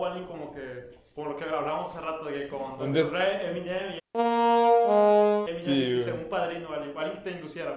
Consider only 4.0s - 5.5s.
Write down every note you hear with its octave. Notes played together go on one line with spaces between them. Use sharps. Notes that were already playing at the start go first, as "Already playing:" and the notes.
A#3
G#3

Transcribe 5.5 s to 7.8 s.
Eminem, Sí, un padrino, alguien, alguien que te induciera.